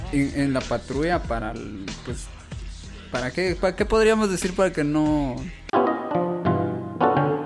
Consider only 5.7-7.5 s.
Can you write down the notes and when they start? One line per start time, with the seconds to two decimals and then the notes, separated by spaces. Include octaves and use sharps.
5.73 B3 C#4 E4 F4 G4
5.87 D#5
6.11 F3 D4
6.45 G2 B2 E3 F4
7.01 B3 C#4 D4 F4 F#4 A4
7.17 D3 C#4 G5